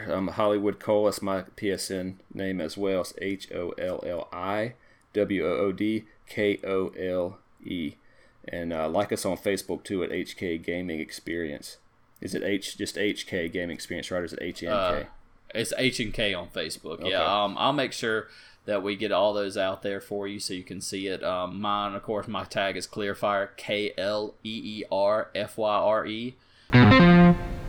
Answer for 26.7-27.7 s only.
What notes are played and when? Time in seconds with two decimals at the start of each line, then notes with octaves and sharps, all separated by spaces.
26.74 B2
26.83 G#2
26.91 C4
26.99 F3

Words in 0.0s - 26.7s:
I'm Holliwood Kole. That's my PSN name as well. It's H O L L I W O O D K O L E. And uh, like us on Facebook too at HK Gaming Experience. Is it H just HK Gaming Experience, right? Or is it HNK? Uh, it's H and K on Facebook. Okay. Yeah, um, I'll make sure that we get all those out there for you so you can see it. Um, mine, of course, my tag is Kleerfyre, K L E E R F Y R E.